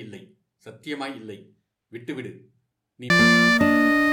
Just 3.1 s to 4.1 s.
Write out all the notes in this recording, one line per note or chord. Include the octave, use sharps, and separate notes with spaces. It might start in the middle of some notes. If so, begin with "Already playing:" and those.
Already playing: F3 D5
A#3
D4 D#5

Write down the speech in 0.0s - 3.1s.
இல்லை. சத்தியமாய் இல்லை. விட்டுவிடு. நீ